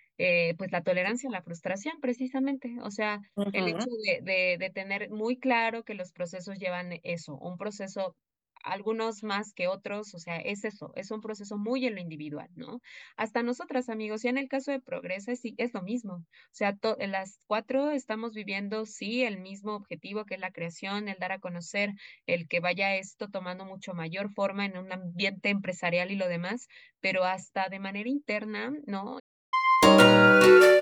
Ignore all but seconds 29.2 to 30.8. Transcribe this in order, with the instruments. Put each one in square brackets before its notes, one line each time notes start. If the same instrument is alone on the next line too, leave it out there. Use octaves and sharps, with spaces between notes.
[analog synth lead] C6
[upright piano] G3 D#4 C#5 [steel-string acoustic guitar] A#4
[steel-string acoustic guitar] A#2 A#5 [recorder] B4 [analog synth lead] F6
[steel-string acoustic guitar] F#4 A4
[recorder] D5